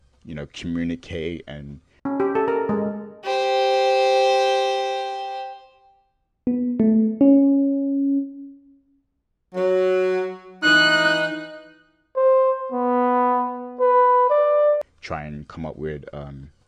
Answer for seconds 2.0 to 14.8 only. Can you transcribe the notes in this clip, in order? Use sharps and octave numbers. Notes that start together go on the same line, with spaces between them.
C#4
G4
A4
A#4
G#3
G4 C5
B3
A3
C#4
F#3
E3 D#4 F#6
C5
B3
B4
D5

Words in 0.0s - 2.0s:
you know, communicate and